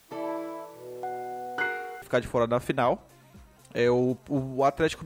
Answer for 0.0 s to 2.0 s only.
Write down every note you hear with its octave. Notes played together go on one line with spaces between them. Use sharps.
E3 E4 A4 D5
B2
F#5
F#4 G#4 A#4 F#6 C7